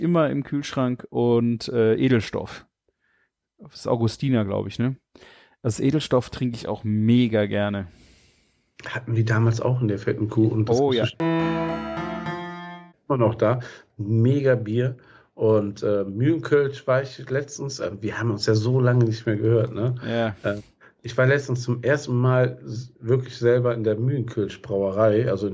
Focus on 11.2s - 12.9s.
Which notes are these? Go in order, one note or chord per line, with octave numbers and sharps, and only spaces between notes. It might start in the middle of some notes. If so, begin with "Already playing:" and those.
Already playing: E3
D2
D2
F3
F3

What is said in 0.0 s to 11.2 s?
immer im Kühlschrank und äh, Edelstoff. Das ist Augustiner, glaube ich, ne? Das Edelstoff trinke ich auch mega gerne. Hatten wir damals auch in der fetten Kuh und das Oh, ist ja.